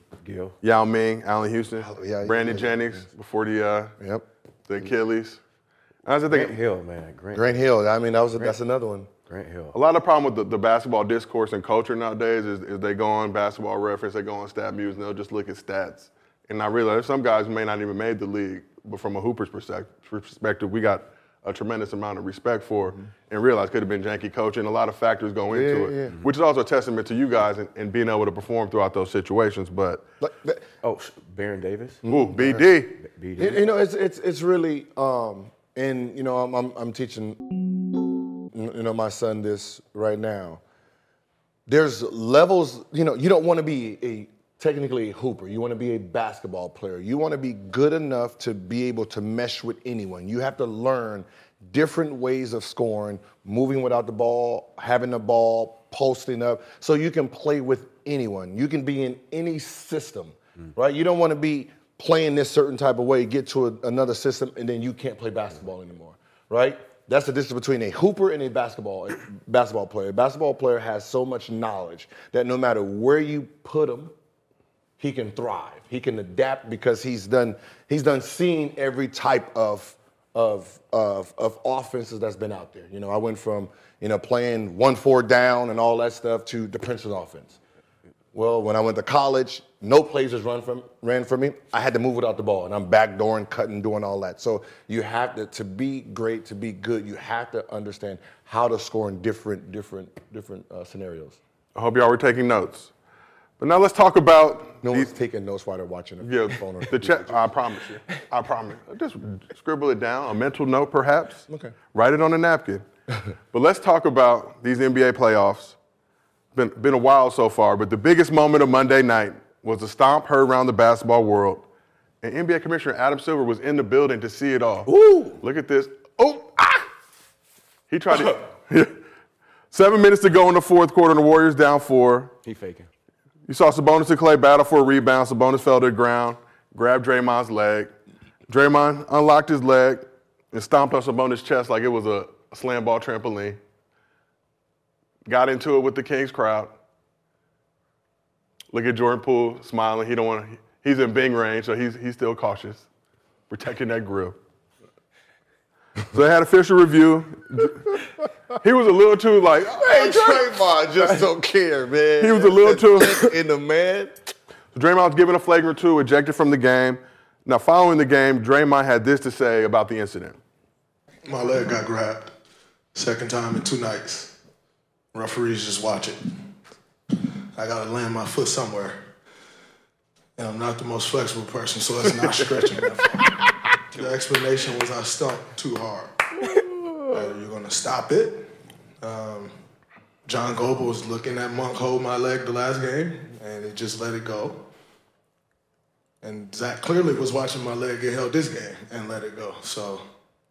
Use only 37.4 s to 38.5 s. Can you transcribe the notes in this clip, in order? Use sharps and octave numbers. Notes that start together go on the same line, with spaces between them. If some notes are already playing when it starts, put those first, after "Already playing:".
Already playing: C4 F#4
F#3
C4 F#4 A4